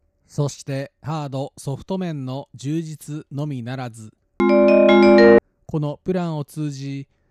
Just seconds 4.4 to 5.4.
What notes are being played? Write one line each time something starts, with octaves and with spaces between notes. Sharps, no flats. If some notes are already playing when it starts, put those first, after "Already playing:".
Already playing: G#3 C4 F4
D5
D#5
G#3 C4 F4
D5
A#4